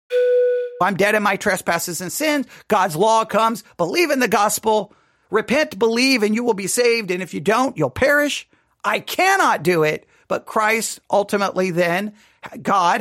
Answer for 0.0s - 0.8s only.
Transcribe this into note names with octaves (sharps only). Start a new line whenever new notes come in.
B4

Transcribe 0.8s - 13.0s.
I'm dead in my trespasses and sins. God's law comes. Believe in the gospel. Repent, believe, and you will be saved. And if you don't, you'll perish. I cannot do it. But Christ ultimately then, God